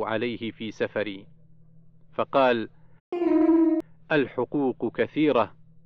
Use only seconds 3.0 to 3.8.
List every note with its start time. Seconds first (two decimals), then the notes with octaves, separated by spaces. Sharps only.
3.12 F4
3.21 E4
3.27 D#4
3.41 E4
3.56 D#4